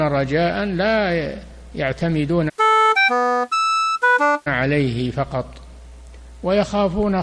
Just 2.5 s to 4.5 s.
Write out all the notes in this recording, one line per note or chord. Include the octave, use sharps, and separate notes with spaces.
A4
G5
B3
E6
B4
D4